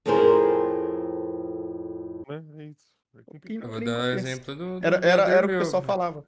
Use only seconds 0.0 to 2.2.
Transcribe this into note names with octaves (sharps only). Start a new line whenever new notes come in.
F2 A2 C4 G#4 A#4 C5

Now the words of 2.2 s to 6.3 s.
né? É isso. É O crime, Eu o vou dar compensa. exemplo do. do Era, era, era o que o pessoal falava.